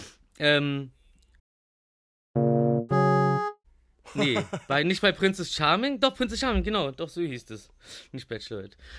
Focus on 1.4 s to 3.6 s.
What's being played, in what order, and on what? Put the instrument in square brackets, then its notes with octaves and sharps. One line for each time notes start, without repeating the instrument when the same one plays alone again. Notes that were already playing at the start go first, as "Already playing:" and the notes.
[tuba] A#2 [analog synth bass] C#3
[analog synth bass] C#3 [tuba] F#3 [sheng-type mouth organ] G#4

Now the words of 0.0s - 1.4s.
Ähm,